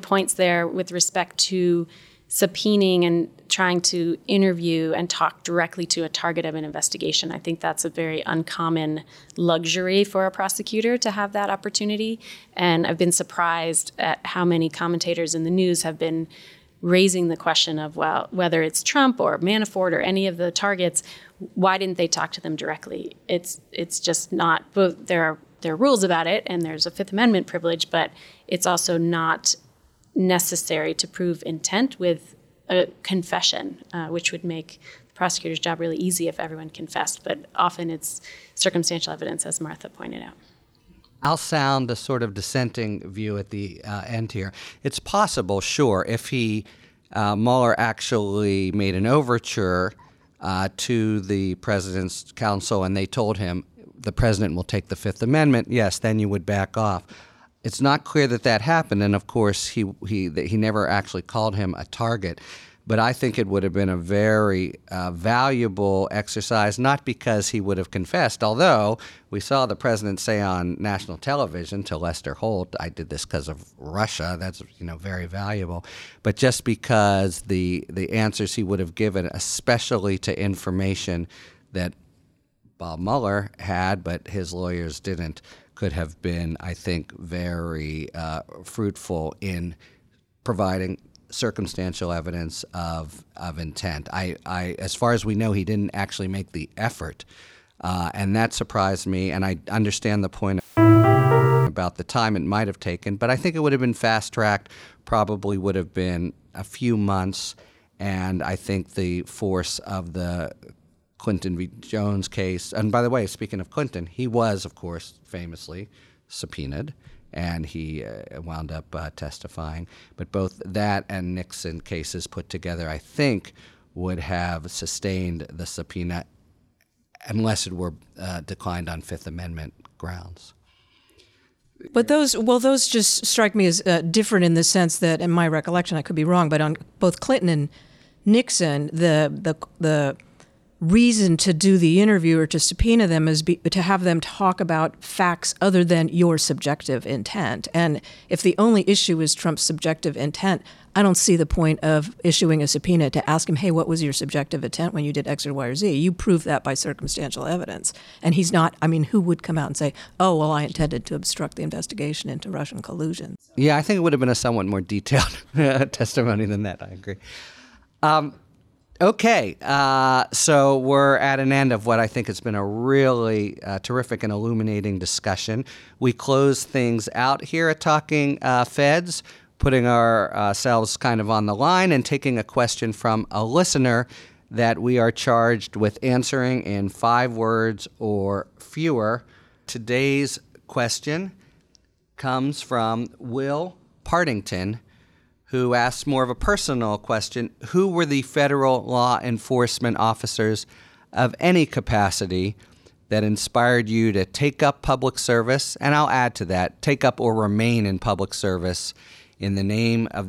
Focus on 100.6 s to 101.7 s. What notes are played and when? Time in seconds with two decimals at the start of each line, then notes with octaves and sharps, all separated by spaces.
100.77 A2 E4
100.95 A#2
101.04 G4
101.13 C3
101.31 A#4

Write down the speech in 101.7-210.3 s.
about the time it might have taken, but I think it would have been fast tracked, probably would have been a few months. And I think the force of the Clinton v. Jones case, and by the way, speaking of Clinton, he was, of course, famously subpoenaed, and he uh, wound up uh, testifying. But both that and Nixon cases put together, I think, would have sustained the subpoena unless it were uh, declined on Fifth Amendment grounds. But those, well, those just strike me as uh, different in the sense that, in my recollection, I could be wrong, but on both Clinton and Nixon, the the the reason to do the interview or to subpoena them is be, to have them talk about facts other than your subjective intent. And if the only issue is Trump's subjective intent, I don't see the point of issuing a subpoena to ask him, hey, what was your subjective intent when you did X or Y or Z? You prove that by circumstantial evidence. And he's not, I mean, who would come out and say, oh, well, I intended to obstruct the investigation into Russian collusion? Yeah, I think it would have been a somewhat more detailed testimony than that. I agree. Um, Okay, uh, so we're at an end of what I think has been a really uh, terrific and illuminating discussion. We close things out here at Talking uh, Feds, putting ourselves kind of on the line and taking a question from a listener that we are charged with answering in five words or fewer. Today's question comes from Will Partington who asks more of a personal question Who were the federal law enforcement officers of any capacity that inspired you to take up public service? And I'll add to that take up or remain in public service in the name of